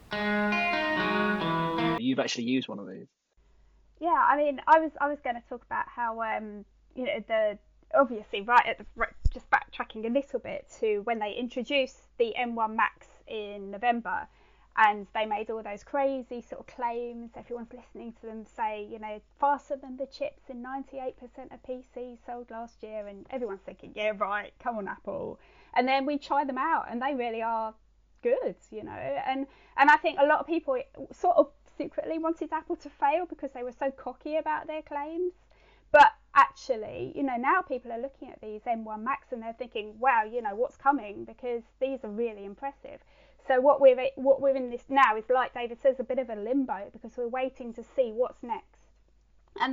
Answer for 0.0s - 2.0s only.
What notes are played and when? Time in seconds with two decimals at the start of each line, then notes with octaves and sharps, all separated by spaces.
0.13 G#3
0.52 F4
0.73 D#4
0.97 F#3 G#3
1.41 E3
1.78 E3 A#3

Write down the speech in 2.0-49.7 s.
you've actually used one of these. Yeah, I mean, I was I was going to talk about how um, you know the obviously right at the right, just backtracking a little bit to when they introduced the M1 Macs in November and they made all those crazy sort of claims. Everyone's listening to them say, you know, faster than the chips in 98% of PCs sold last year, and everyone's thinking, yeah, right, come on, Apple. And then we try them out, and they really are good, you know. And and I think a lot of people sort of secretly wanted Apple to fail because they were so cocky about their claims. But actually, you know, now people are looking at these M1 Macs and they're thinking, wow, you know, what's coming? Because these are really impressive. So what we're what we're in this now is like David says, a bit of a limbo because we're waiting to see what's next. And